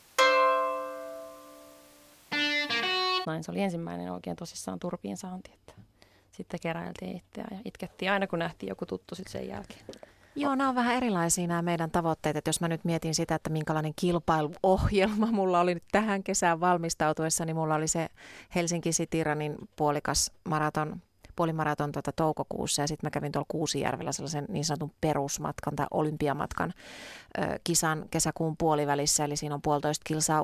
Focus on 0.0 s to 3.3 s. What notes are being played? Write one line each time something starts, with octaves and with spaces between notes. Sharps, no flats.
D4 C5 E5 C6
D4
A#3
F#4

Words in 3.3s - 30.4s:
näin, se oli ensimmäinen oikein tosissaan turpiin saanti, että sitten keräiltiin itseä ja itkettiin aina kun nähtiin joku tuttu sitten sen jälkeen. Joo, nämä on vähän erilaisia nämä meidän tavoitteet, että jos mä nyt mietin sitä, että minkälainen kilpailuohjelma mulla oli nyt tähän kesään valmistautuessa, niin mulla oli se Helsinki City Runin puolikas maraton puolimaraton tuota toukokuussa ja sitten mä kävin tuolla Kuusijärvellä sellaisen niin sanotun perusmatkan tai olympiamatkan ö, kisan kesäkuun puolivälissä, eli siinä on puolitoista kilsaa